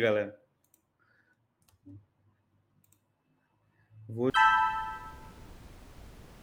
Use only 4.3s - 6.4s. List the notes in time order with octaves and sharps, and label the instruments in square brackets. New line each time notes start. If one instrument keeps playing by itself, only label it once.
[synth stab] A5 B5 E6 G6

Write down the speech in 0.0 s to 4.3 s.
galera. Vou